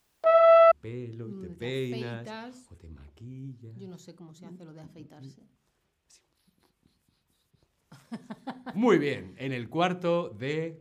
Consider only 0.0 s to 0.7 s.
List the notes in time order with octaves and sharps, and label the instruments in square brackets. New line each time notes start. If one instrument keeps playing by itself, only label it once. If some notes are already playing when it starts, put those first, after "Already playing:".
[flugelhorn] E5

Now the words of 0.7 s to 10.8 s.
pelo y te ¿Dónde te peinas? afeitas? ¿O te maquillas? Yo no sé cómo se hace lo de afeitarse. Muy bien, en el cuarto de